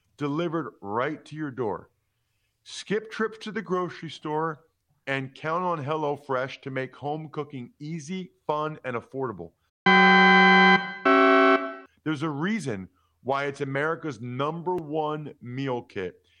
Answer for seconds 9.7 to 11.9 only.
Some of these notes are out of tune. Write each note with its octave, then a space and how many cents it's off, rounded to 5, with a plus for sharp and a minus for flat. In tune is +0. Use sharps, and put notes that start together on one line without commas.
F#3 +15 G5 +0 B5 +45
C#4 -25 G4 -45 E5 +10